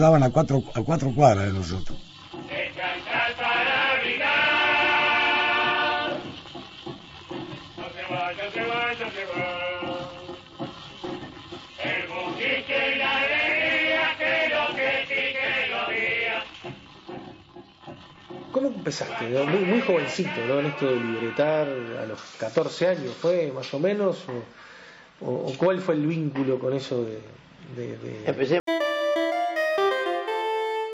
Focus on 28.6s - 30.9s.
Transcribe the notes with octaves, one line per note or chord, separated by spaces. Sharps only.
E4
D5
E4
F5
D#5
G4
C5
F4
A4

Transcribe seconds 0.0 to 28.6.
daban a cuatro, a cuatro cuadras de nosotros. Empezaste? no? Muy, muy jovencito, ¿no? En esto de libretar, a los 14 años fue, más o menos, o, cuál fue el vínculo con eso de, de- de Empecé